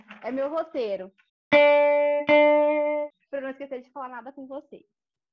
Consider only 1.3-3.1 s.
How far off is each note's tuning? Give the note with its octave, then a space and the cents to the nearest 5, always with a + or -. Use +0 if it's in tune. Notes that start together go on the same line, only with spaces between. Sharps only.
D4 -15
D4 +20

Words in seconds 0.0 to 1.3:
É meu roteiro,